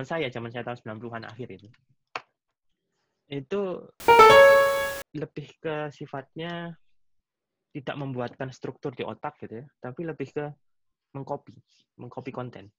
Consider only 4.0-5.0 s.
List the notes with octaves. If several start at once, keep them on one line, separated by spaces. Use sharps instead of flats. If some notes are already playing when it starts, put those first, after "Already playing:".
A#4
A4
C#5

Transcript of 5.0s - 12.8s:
lebih ke sifatnya tidak membuatkan struktur di otak gitu ya tapi lebih ke mengcopy mengcopy konten.